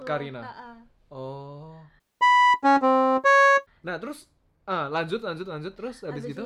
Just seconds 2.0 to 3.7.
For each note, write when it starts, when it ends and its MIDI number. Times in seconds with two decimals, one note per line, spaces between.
2.22 2.53 83
2.64 2.76 61
2.82 3.17 60
3.24 3.57 73